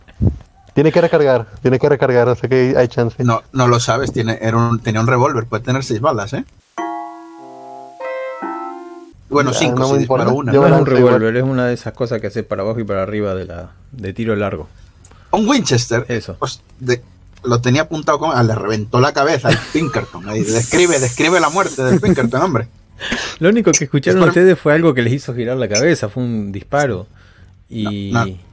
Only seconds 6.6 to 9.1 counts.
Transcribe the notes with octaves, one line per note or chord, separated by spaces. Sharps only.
E4 F5 G#5 B5 C#6
C3
D#4 C5 E5
C#4 E4 F4 G5 A5